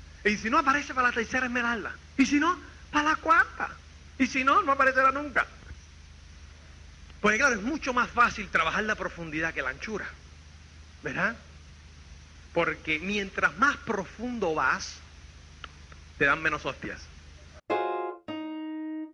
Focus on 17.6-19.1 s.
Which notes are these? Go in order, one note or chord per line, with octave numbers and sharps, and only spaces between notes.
F4 F#4 G#4 C5 D#5
D#4